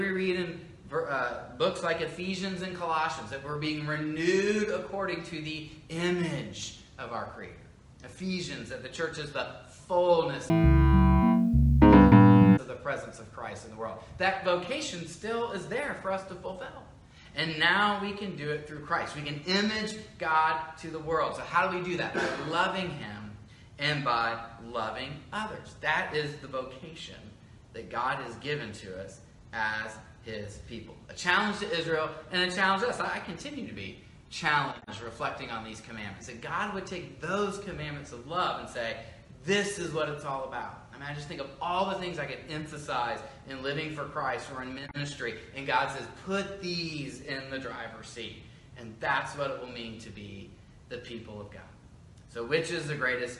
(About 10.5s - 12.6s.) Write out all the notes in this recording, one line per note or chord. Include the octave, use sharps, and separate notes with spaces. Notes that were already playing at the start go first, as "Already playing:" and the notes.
Already playing: A2 E3
C#2
F#3
A#3
C#2
G#2 B3
G2
G2 A#2
F#3